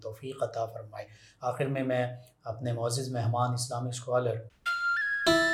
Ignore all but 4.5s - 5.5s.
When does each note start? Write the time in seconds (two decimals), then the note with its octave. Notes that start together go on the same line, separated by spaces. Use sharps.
4.66 F6
4.97 A6
5.01 G#6
5.27 E4 A6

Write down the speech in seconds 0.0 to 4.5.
توفیق عطا فرمائے۔ آخر میں میں اپنے معزز مہمان اسلامی اسکالر